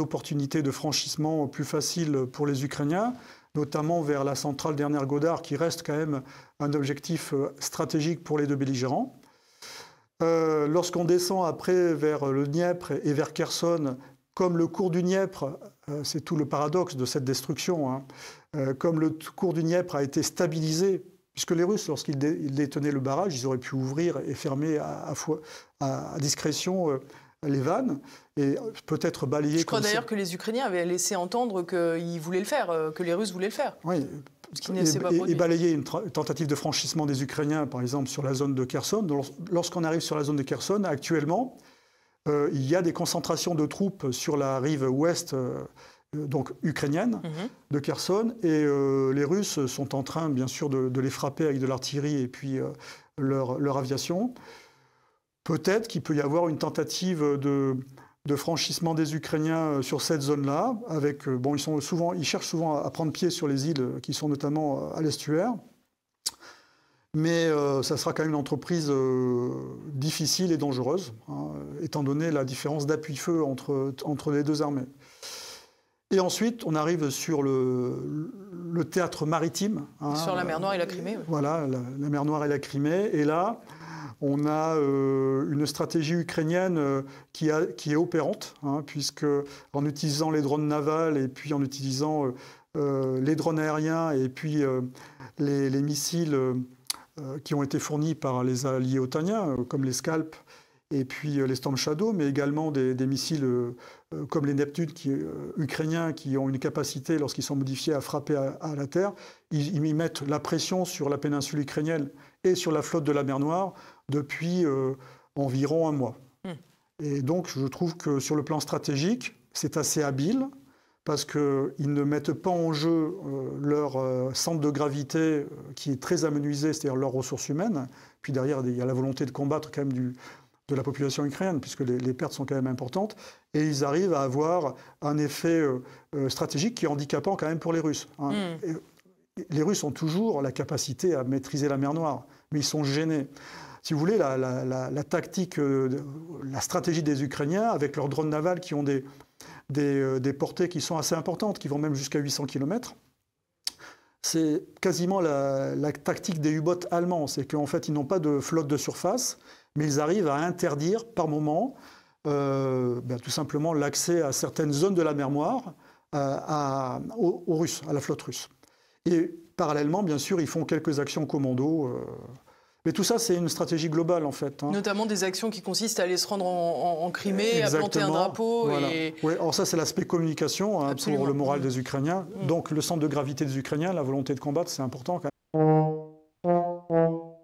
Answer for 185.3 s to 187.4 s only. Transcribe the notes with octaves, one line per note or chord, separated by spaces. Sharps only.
D#3
F3
E3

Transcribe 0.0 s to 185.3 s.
opportunités de franchissement plus faciles pour les Ukrainiens notamment vers la centrale dernière Godard, qui reste quand même un objectif euh, stratégique pour les deux belligérants. Euh, lorsqu'on descend après vers le Dniepr et vers Kherson, comme le cours du Dniepr, euh, c'est tout le paradoxe de cette destruction, hein, comme le cours du Dniepr a été stabilisé, puisque les Russes, lorsqu'ils détenaient le barrage, ils auraient pu ouvrir et fermer à, discrétion les vannes et peut-être balayer. Je crois d'ailleurs que les Ukrainiens avaient laissé entendre qu'ils voulaient le faire, euh, que les Russes voulaient le faire. Oui. et, balayer une tentative de franchissement des Ukrainiens, par exemple, sur la zone de Kherson. Lorsqu'on arrive sur la zone de Kherson, actuellement, euh, il y a des concentrations de troupes sur la rive ouest, euh, donc ukrainienne, mhm. de Kherson, et les Russes sont en train, bien sûr, de, les frapper avec de l'artillerie et puis leur, leur aviation peut-être qu'il peut y avoir une tentative de, franchissement des Ukrainiens euh, sur cette zone-là. Avec euh, bon, ils sont souvent, ils cherchent souvent à prendre pied sur les îles qui sont notamment euh, à l'estuaire. Mais ça sera quand même une entreprise difficile et dangereuse, hein, étant donné la différence d'appui-feu entre, entre les deux armées. Et ensuite, on arrive sur le, le théâtre maritime. Hein, sur la mer Noire et la Crimée. Voilà, la, la, mer Noire et la Crimée. Et là, on a euh, une stratégie ukrainienne euh, qui, est opérante, hein, puisque en utilisant les drones navals et puis en utilisant euh, les drones aériens et puis les, missiles qui ont été fournis par les alliés otaniens, comme les Scalp et puis les Storm Shadow, mais également des, missiles comme les Neptunes qui, ukrainiens qui ont une capacité, lorsqu'ils sont modifiés, à frapper à, la terre. Ils, ils, mettent la pression sur la péninsule ukrainienne et sur la flotte de la mer Noire depuis environ un mois. Hmm. Et donc, je trouve que sur le plan stratégique, c'est assez habile parce qu'ils ne mettent pas en jeu euh, leur euh, centre de gravité euh, qui est très amenuisé, c'est-à-dire leurs ressources humaines. Puis derrière, il y a la volonté de combattre quand même du, de la population ukrainienne, puisque les, pertes sont quand même importantes. Et ils arrivent à avoir un effet stratégique qui est handicapant quand même pour les Russes. Hein. Hmm. Les Russes ont toujours la capacité à maîtriser la mer Noire, mais ils sont gênés si vous voulez, la, tactique, la stratégie des Ukrainiens avec leurs drones navals qui ont des, euh, portées qui sont assez importantes, qui vont même jusqu'à 800 km. C'est quasiment la, tactique des U-boats allemands, c'est qu'en fait, ils n'ont pas de flotte de surface, mais ils arrivent à interdire par moment euh, ben, tout simplement l'accès à certaines zones de la mer Noire euh, aux, Russes, à la flotte russe. Et parallèlement, bien sûr, ils font quelques actions commando. Mais tout ça, c'est une stratégie globale, en fait. Hein. Notamment des actions qui consistent à aller se rendre en, Crimée, à planter un drapeau. Oui, alors ça, c'est l'aspect communication hein, pour le moral des Ukrainiens. Mm. Donc, le centre de gravité des Ukrainiens, la volonté de combattre, c'est important quand